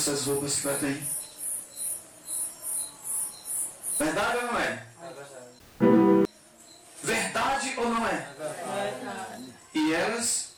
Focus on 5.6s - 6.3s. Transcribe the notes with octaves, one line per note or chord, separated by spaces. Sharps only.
E3 G3 B3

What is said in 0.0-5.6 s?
essas roupas que ela tem. Verdade ou não é?